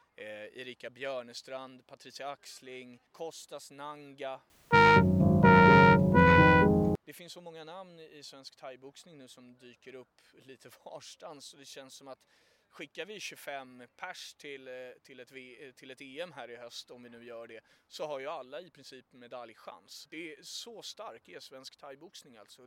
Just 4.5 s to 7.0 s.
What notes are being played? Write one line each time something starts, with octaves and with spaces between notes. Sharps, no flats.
G#1 A#4
F#2
G#1
F#2 A#4
C#3
G#1
F2 B4
D#3
G#3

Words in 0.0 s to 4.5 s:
eh, Erika Björnestrand, Patricia Axling, Kostas Nanga.